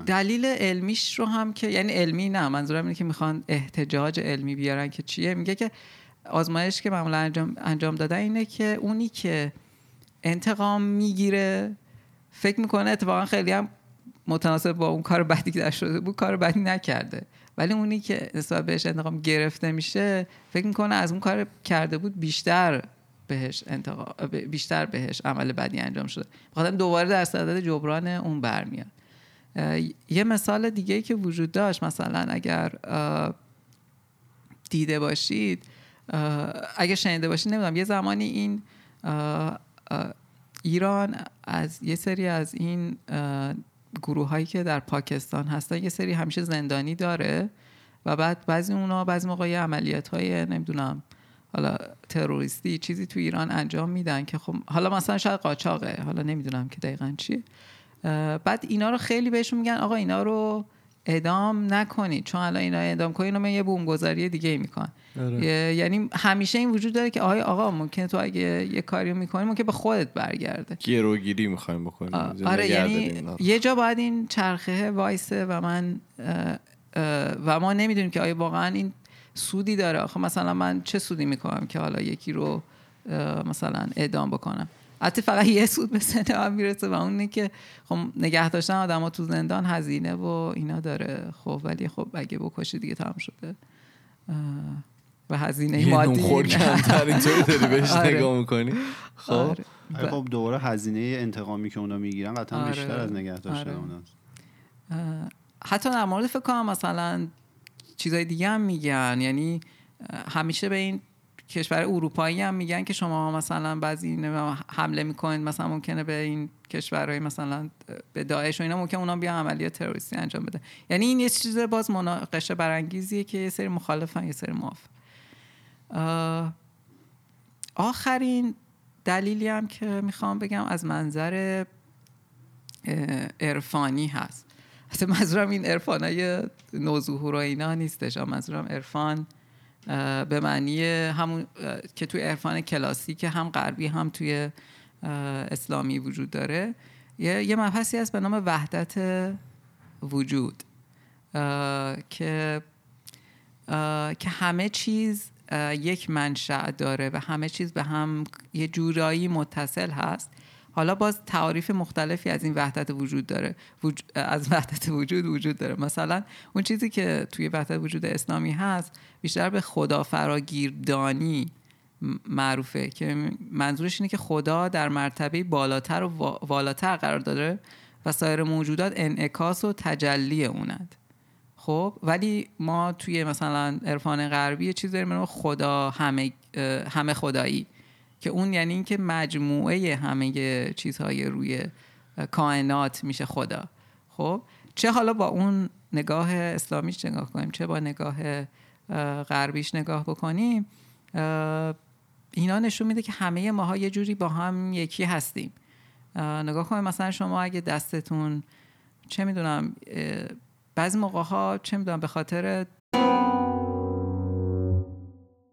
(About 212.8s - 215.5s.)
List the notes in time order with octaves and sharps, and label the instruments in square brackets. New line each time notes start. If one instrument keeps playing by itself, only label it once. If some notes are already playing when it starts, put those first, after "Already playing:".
[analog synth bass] F#2 [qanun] B3 C4